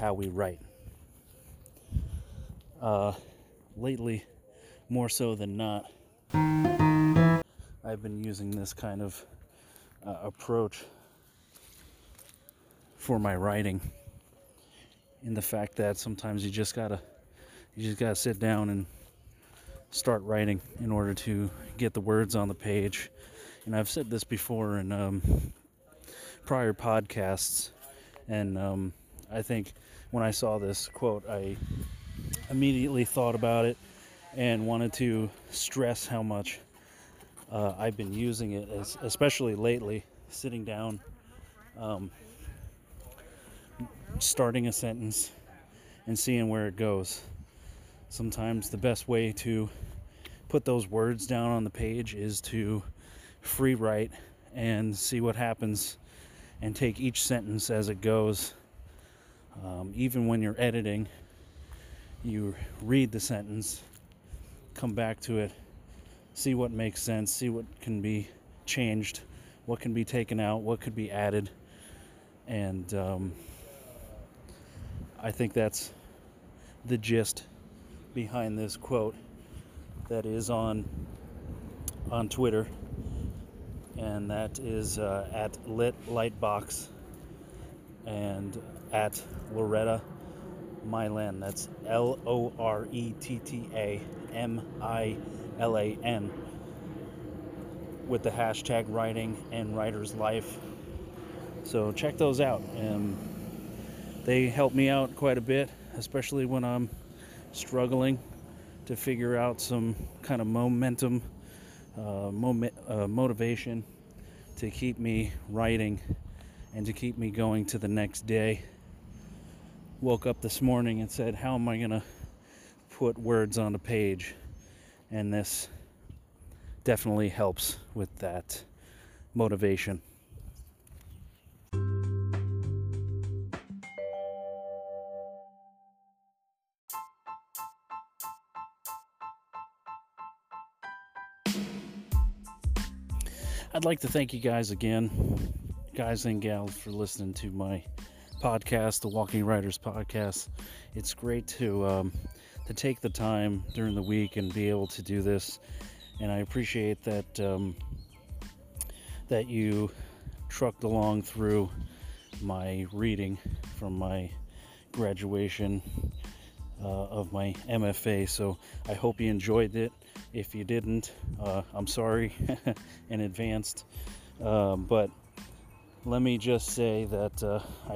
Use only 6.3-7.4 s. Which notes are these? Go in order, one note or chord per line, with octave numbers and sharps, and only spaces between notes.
D#3
F4
D#3
E3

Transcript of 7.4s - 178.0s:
I've been using this kind of uh, approach for my writing. In the fact that sometimes you just gotta you just gotta sit down and start writing in order to get the words on the page. And I've said this before in um, prior podcasts, and um, I think when I saw this quote, I immediately thought about it and wanted to stress how much uh, I've been using it, as, especially lately, sitting down, um, starting a sentence, and seeing where it goes. Sometimes the best way to put those words down on the page is to free write and see what happens and take each sentence as it goes. Um, even when you're editing, you read the sentence, come back to it, see what makes sense, see what can be changed, what can be taken out, what could be added. And um, I think that's the gist behind this quote that is on on Twitter, and that is uh, at Lit Lightbox and at Loretta Milan. That's L O R E T T A M I L A N with the hashtag writing and writer's life. So check those out. Um, they help me out quite a bit, especially when I'm struggling to figure out some kind of momentum, uh, moment, uh, motivation to keep me writing and to keep me going to the next day. Woke up this morning and said, How am I going to put words on a page? And this definitely helps with that motivation. I'd like to thank you guys again, guys and gals, for listening to my podcast, the Walking Writers podcast. It's great to um, to take the time during the week and be able to do this, and I appreciate that um, that you trucked along through my reading from my graduation uh, of my MFA. So I hope you enjoyed it. If you didn't, uh, I'm sorry in advance. Um, but let me just say that uh, I